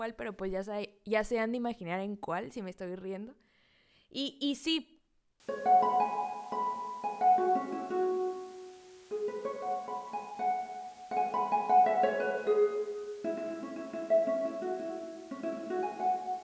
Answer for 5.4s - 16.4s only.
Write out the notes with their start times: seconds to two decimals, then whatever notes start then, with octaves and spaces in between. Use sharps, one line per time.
5.48 C#5
5.66 F#5
5.82 B5
6.00 G#5
6.52 B5
7.04 G#5
7.21 F#5
7.38 F#4
7.55 C#4
7.72 E4
7.90 F#4
9.11 G#4
9.28 B4
9.45 C#5
9.62 F#5
9.88 B5
10.13 G#5
10.39 F#5
11.11 F#5
11.17 G#5
11.34 B5
11.52 G#5
11.69 F#5
11.86 E5
12.03 C#5
12.20 B4
12.47 G#4
13.24 E4
13.37 E4
13.50 E4
13.63 C#4
13.76 E4
13.93 E4
14.10 E5
14.27 C#4
14.45 E4
14.62 F#4
14.80 E4
15.31 C#4
15.43 E4
15.57 E4
15.70 F#4
15.83 G#5
16.00 F#5